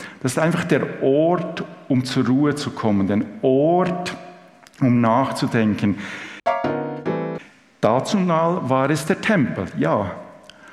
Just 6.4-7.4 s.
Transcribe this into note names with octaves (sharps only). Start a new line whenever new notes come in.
C#5 E5 F5 A#5 C#6 D6
D3 B3 C#4 D#4 F4 A#4
E3 G3 A3 C4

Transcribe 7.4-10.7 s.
Dazu mal war es der Tempel, ja.